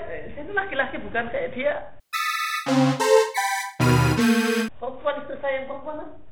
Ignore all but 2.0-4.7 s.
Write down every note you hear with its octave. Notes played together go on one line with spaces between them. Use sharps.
D#6 E6 A6 B6 C#7
C#3 C4
A4 C5 A#5
G5 B5 A6 B6 C#7
D#2 B2 D#3 B5 F6 D#7
A3 A#3 G6 D#7